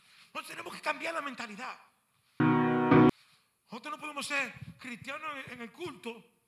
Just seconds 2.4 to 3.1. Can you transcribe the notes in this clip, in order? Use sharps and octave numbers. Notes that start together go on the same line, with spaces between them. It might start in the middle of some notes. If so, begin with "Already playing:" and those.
Already playing: B2 D#3
B2 D#3